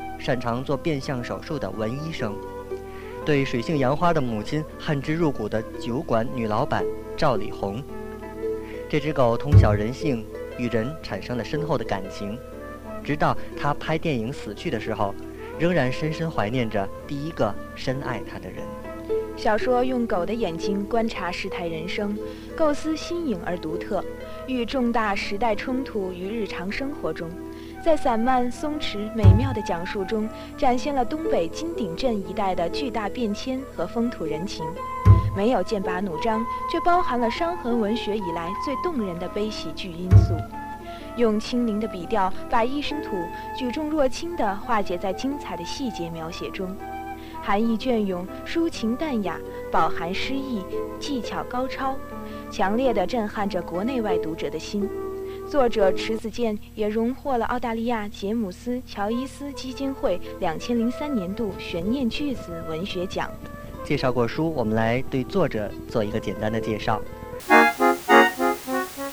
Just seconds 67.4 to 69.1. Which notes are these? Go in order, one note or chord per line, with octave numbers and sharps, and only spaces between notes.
A#3 D#4 F#4 F5 G#5
C4 F4 G#4
A#3 C#4 F4 G#4 F#5 A#5
C4 F4 G#4
C4 F#4
C#4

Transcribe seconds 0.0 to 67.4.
擅长做变相手术的文医生。对水性杨花的母亲恨之入骨的酒馆女老板赵丽红，这只狗通晓人性，与人产生了深厚的感情，直到它拍电影死去的时候，仍然深深怀念着第一个深爱它的人。小说用狗的眼睛观察世态人生，构思新颖而独特，寓重大时代冲突于日常生活中。在散漫、松弛、美妙的讲述中，展现了东北金鼎镇一带的巨大变迁和风土人情，没有剑拔弩张，却包含了伤痕文学以来最动人的悲喜剧因素。用轻灵的笔调，把一身土举重若轻地化解在精彩的细节描写中，含义隽永，抒情淡雅，饱含诗意，技巧高超，强烈地震撼着国内外读者的心。作者迟子建也荣获了澳大利亚杰姆斯乔伊斯基金会两千零三年度悬念句子文学奖。介绍过书，我们来对作者做一个简单的介绍。